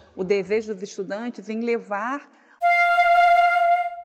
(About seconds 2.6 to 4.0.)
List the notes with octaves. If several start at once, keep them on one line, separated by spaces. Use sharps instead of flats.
F5